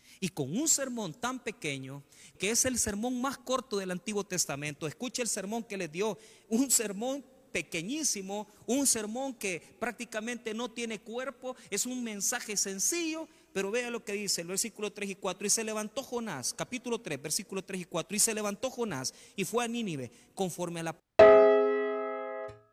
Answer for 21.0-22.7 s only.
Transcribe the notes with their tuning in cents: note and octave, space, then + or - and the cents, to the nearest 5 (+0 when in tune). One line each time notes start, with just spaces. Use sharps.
C4 +0 G#4 +0 E5 -30